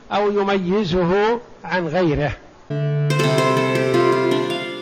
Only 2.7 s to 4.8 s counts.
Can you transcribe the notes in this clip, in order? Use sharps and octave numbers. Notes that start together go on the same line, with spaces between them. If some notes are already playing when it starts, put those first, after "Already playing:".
Already playing: D3 A3
C5
C3 G3 A4
C5
A4
G4
C3 G3 F4
F4
D4
F5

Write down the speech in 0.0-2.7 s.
أو يميزه عن غيره.